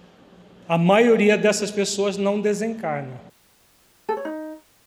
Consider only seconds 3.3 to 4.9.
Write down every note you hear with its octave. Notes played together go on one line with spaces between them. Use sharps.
A4
C#5
D#4